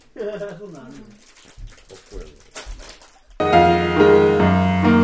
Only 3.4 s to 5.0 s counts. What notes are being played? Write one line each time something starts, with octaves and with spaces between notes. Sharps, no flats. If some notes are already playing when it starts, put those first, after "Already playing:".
Already playing: F2 D#3 G#3 D#5 F#5
F2 F5
D#3 G#3
F#2
D#3 A#3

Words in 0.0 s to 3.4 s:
そうなんあかっこえ